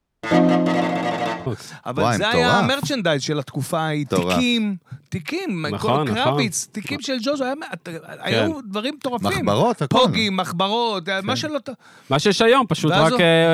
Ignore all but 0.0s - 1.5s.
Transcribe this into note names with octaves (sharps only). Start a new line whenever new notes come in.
A2
A#2 F3 C4 D#4
A#2
A2
A#2
A2
A#2
A2
A#2
A2
A#2
A2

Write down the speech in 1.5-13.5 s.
בדיוק. אבל זה היה. המרצ'נדייז של התקופה ההיא. תיקים, תיקים, נכון, נכון. קרביץ, תיקים של ז'וז'ו, היה- היו דברים מטורפים. מחברות, הכל. פוגים, מחברות, מה שלא... ת- מה שיש היום, פשוט ואז רק